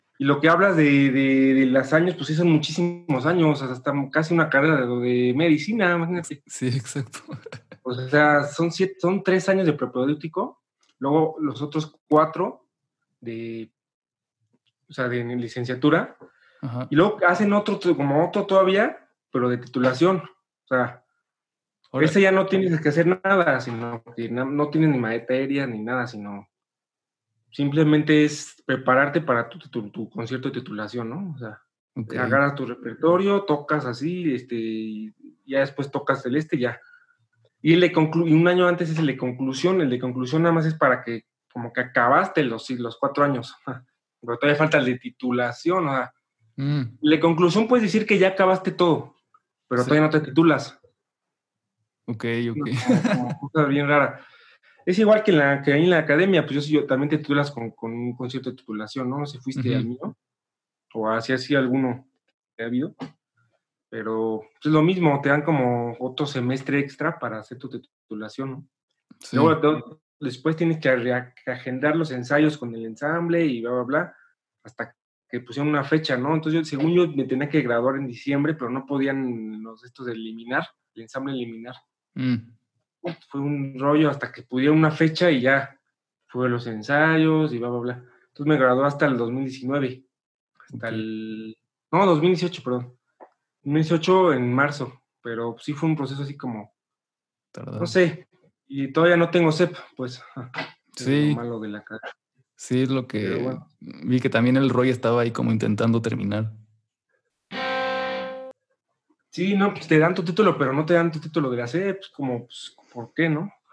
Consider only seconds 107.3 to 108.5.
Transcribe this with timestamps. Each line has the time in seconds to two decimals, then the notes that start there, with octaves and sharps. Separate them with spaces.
107.52 G3 C4 A#4 F#5